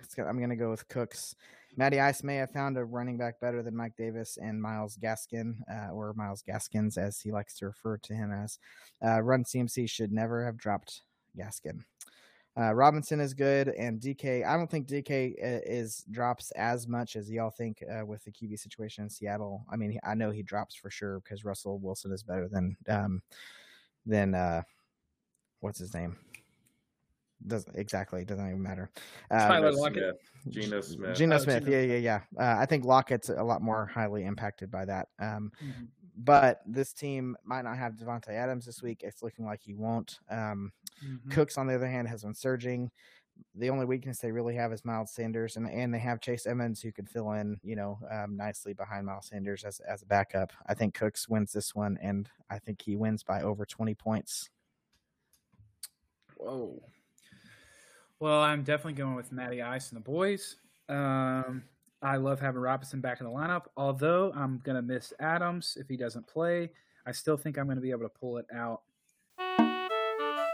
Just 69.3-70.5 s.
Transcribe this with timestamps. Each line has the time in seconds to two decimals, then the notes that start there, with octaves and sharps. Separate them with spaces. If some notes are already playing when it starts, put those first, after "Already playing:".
69.39 F#4
69.59 A#3 D#4
69.90 A4 E5
70.19 D4
70.36 E5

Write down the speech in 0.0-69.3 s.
It's got- I'm going to go with Cooks. Matty Ice may have found a running back better than Mike Davis and Myles Gaskin, uh, or Myles Gaskins, as he likes to refer to him as. Uh, run CMC should never have dropped Gaskin. Uh, Robinson is good, and DK. I don't think DK is drops as much as y'all think uh, with the QB situation in Seattle. I mean, I know he drops for sure because Russell Wilson is better than um, than uh, what's his name? Doesn't exactly doesn't even matter. Uh, Tyler Lockett. Geno Smith. Geno Oh, Smith, yeah, yeah, yeah. Uh, I think Lockett's a lot more highly impacted by that. Um, Mhm. but this team might not have Davante Adams this week. It's looking like he won't. Um, Mhm. Cooks, on the other hand, has been surging. The only weakness they really have is Miles Sanders, and and they have Chase Edmonds who could fill in, you know, um, nicely behind Miles Sanders as as a backup. I think Cooks wins this one, and I think he wins by over twenty points. Whoa. Well, I'm definitely going with Matty Ice and the boys. Um, I love having Robinson back in the lineup. Although I'm going to miss Adams if he doesn't play, I still think I'm going to be able to pull it out.